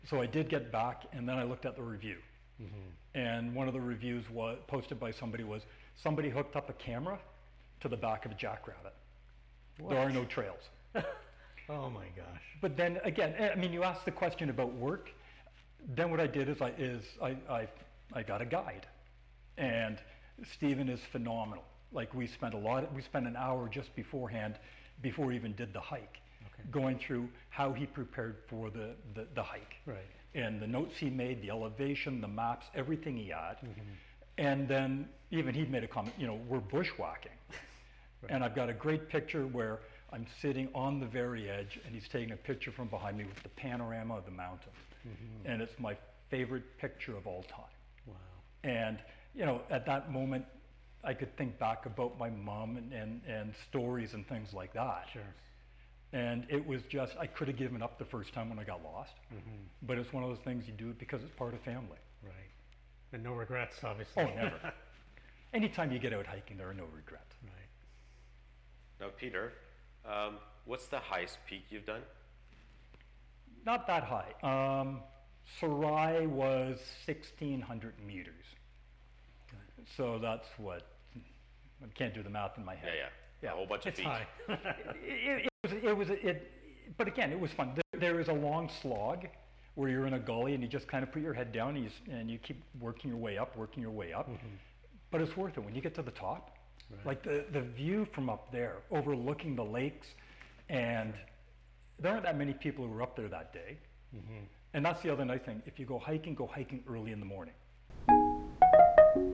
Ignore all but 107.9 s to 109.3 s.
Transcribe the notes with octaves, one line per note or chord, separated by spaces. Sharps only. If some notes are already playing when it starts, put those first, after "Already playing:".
B3 D#4 G#4 G#5
F#5
D#5
F5
D#5
C#4 F#4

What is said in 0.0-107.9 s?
So I did get back, and then I looked at the review. And one of the reviews was posted by somebody was somebody hooked up a camera to the back of a jackrabbit. There are no trails. Oh my gosh. But then again, eh, I mean, you asked the question about work. Then what I did is I is I I, I got a guide, and Stephen is phenomenal. Like we spent a lot. We spent an hour just beforehand, before we even did the hike, Okay. going through how he prepared for the the, the hike Right. and the notes he made, the elevation, the maps, everything he had. And then even he made a comment, you know, we're bushwhacking. And I've got a great picture where I'm sitting on the very edge and he's taking a picture from behind me with the panorama of the mountains. Mm-hmm. And it's my favorite picture of all time. Wow. And, you know, at that moment, I could think back about my mom and, and, and stories and things like that. Sure. And it was just, I could have given up the first time when I got lost. Mm-hmm. But it's one of those things you do because it's part of family. Right. And no regrets, obviously. Oh, never. Anytime you get out hiking, there are no regrets. right. Now, Peter, um, what's the highest peak you've done? Not that high. Um, Sarai was 1,600 meters. So that's what, I can't do the math in my head. yeah. Yeah. yeah. A whole bunch of It's feet. high. it, it was, it was, it, but again, it was fun. There, there is a long slog where you're in a gully and you just kind of put your head down and you, and you keep working your way up, working your way up. But it's worth it when you get to the top. Like the, the view from up there, overlooking the lakes, and there aren't that many people who were up there that day. And that's the other nice thing. If you go hiking, go hiking early in the morning.